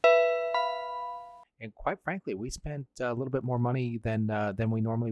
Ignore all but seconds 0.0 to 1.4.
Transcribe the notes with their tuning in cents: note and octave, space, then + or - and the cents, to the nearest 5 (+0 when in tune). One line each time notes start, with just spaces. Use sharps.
B4 -5 E5 +20
F5 +0 B5 +0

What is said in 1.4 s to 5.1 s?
and quite frankly, we spent a little bit more money than uh, than we normally